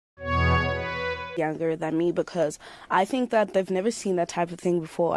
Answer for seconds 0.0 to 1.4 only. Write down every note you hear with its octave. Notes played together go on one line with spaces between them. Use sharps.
E2 B2 B3 C#5
B4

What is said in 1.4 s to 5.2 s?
younger than me, because I think that they've never seen that type of thing before.